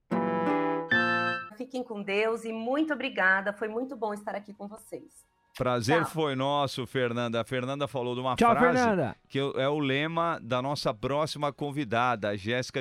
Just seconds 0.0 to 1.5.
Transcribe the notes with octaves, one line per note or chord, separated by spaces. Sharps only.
F#2 A#2 E3 G3
D4 G4 G#4
A#2 F3 E6 G6 A6